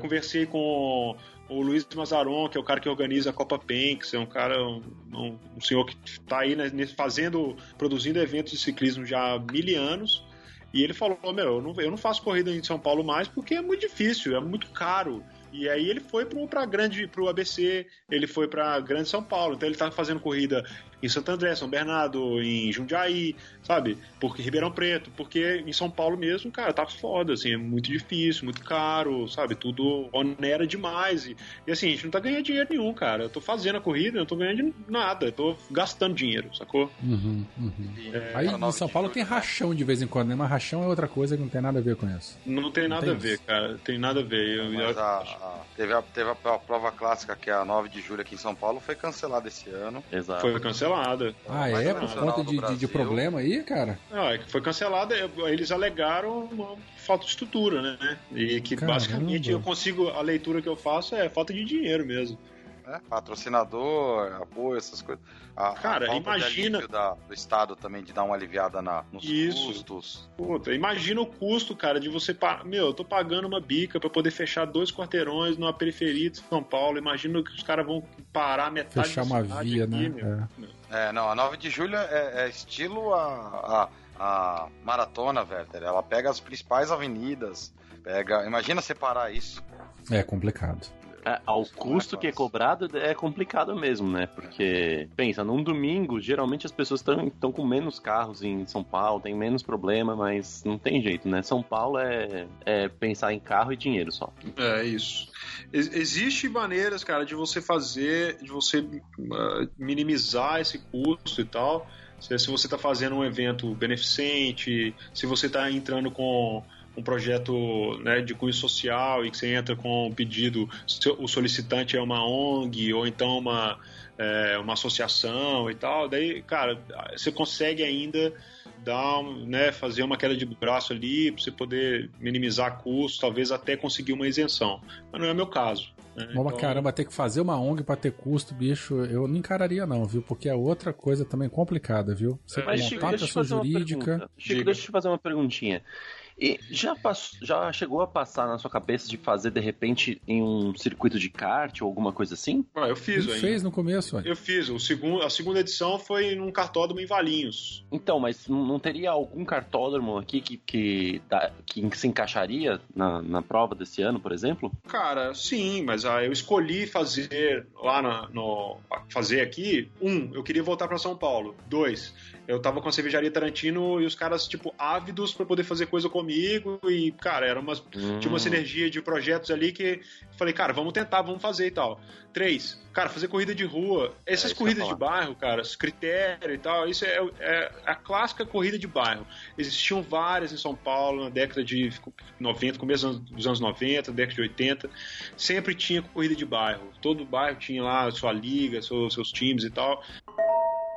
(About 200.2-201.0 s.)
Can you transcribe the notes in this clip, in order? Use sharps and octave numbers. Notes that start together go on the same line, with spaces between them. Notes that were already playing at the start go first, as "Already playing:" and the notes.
C6
E5
A#5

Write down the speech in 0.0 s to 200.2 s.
conversei com o Luiz Mazaron, que é o cara que organiza a Copa Penx, é um cara, um, um senhor que está aí né, fazendo, produzindo eventos de ciclismo já há mil anos. E ele falou: Meu, eu não, eu não faço corrida em São Paulo mais porque é muito difícil, é muito caro. E aí ele foi para grande pro ABC, ele foi para Grande São Paulo. Então ele tá fazendo corrida em Santo André, São Bernardo, em Jundiaí, sabe? Porque Ribeirão Preto, porque em São Paulo mesmo, cara, tá foda, assim, é muito difícil, muito caro, sabe? Tudo onera demais. E, e assim, a gente não tá ganhando dinheiro nenhum, cara. Eu tô fazendo a corrida, eu não tô ganhando nada, eu tô gastando dinheiro, sacou? Uhum, uhum. É, Aí em São Paulo tem rachão de vez em quando, né? Mas rachão é outra coisa que não tem nada a ver com isso. Não tem nada não tem a ver, isso. cara. Tem nada a ver. Eu, Mas a, a, teve, a, teve a, a, prova clássica, que é a 9 de julho aqui em São Paulo, foi cancelada esse ano. Exato. Foi cancelada cancelada. Ah, é? Por conta de, de, de, problema aí, cara? Ah, é que foi cancelada. Eles alegaram uma falta de estrutura, né? E que Caramba. basicamente eu consigo. A leitura que eu faço é falta de dinheiro mesmo né? Patrocinador, apoio, essas coisas. A, Cara, a imagina. Da, do Estado também de dar uma aliviada na, nos Isso. custos. Puta, imagina o custo, cara, de você. Meu, eu tô pagando uma bica para poder fechar dois quarteirões numa periferia de São Paulo. Imagina que os caras vão parar metade Fechar uma via, aqui, né? É. é. não, a 9 de julho é, é estilo a, a, a maratona, Werther. Ela pega as principais avenidas. Pega. Imagina separar isso. É complicado. É, ao custo que é cobrado é complicado mesmo, né? Porque, pensa, num domingo, geralmente as pessoas estão com menos carros em São Paulo, tem menos problema, mas não tem jeito, né? São Paulo é, é pensar em carro e dinheiro só. É isso. Ex existe maneiras, cara, de você fazer, de você uh, minimizar esse custo e tal Se, se você está fazendo um evento beneficente, se você está entrando com um projeto né, de cunho social e que você entra com um pedido, o solicitante é uma ONG ou então uma, é, uma associação e tal, daí, cara, você consegue ainda dar, né, fazer uma queda de braço ali para você poder minimizar custos, talvez até conseguir uma isenção. Mas não é o meu caso. Né? Mas então... caramba, ter que fazer uma ONG para ter custo, bicho, eu não encararia não, viu? Porque é outra coisa também complicada, viu? Você é, mas, Chico, deixa pessoa jurídica. Chico, deixa eu te fazer uma perguntinha. E já, passou, já chegou a passar na sua cabeça de fazer de repente em um circuito de kart ou alguma coisa assim? Ah, eu fiz. Ele fez no começo. Eu fiz. O segundo, a segunda edição foi num cartódromo em Valinhos. Então, mas não teria algum cartódromo aqui que, que, que se encaixaria na, na prova desse ano, por exemplo? Cara, sim, mas ah, eu escolhi fazer lá na, no. fazer aqui. Um, eu queria voltar para São Paulo. Dois, eu tava com a cervejaria Tarantino e os caras, tipo, ávidos para poder fazer coisa comigo. E, cara, era uma, hum. tinha uma sinergia de projetos ali que falei, cara, vamos tentar, vamos fazer e tal. Três, cara, fazer corrida de rua. Essas é corridas de bairro, cara, os critérios e tal, isso é, é, a clássica corrida de bairro. Existiam várias em São Paulo na década de 90, começo dos anos 90, década de 80. Sempre tinha corrida de bairro. Todo bairro tinha lá sua liga, seus, seus times e tal.